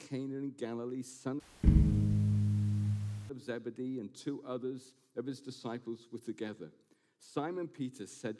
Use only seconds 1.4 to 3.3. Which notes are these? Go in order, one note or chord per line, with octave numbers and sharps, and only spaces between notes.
G#2 D#3